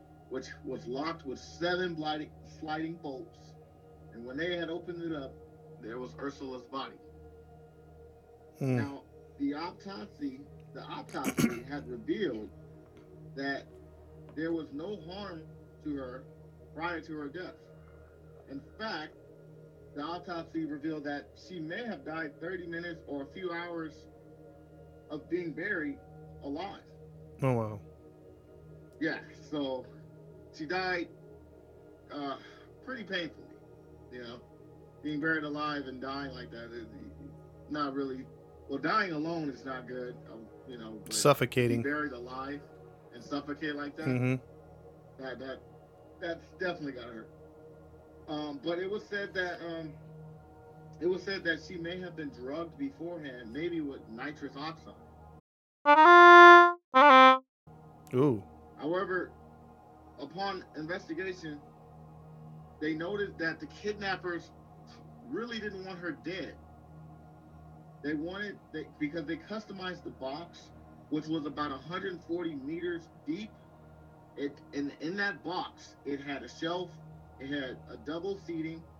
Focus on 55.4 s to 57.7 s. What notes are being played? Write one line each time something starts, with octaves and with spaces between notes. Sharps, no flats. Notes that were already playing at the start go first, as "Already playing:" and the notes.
D4
D#4
F4
C4
D4
C4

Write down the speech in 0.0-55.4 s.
which was locked with seven sliding, sliding bolts. And when they had opened it up, there was Ursula's body. Hmm. Now, the autopsy, the autopsy had revealed that there was no harm to her prior to her death. In fact, the autopsy revealed that she may have died 30 minutes or a few hours of being buried alive. Oh wow. Yeah, so she died uh, pretty painfully. You know, being buried alive and dying like that is not really. Well, dying alone is not good. Um, you know, but being Suffocating. buried alive and suffocate like that. Mm-hmm. That that that's definitely gotta hurt. Um, but it was said that um, it was said that she may have been drugged beforehand, maybe with nitrous oxide.